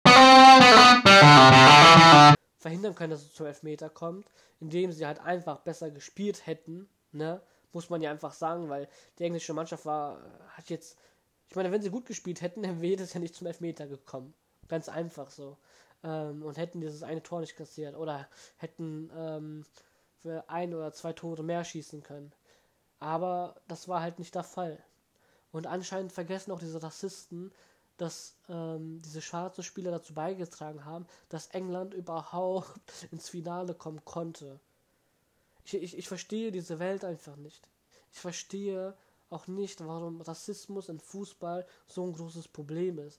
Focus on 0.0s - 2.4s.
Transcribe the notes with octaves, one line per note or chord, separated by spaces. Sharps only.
B3
C4
B3
A3
B3
G3
D3
C3
C3
D3
E3
E3
D3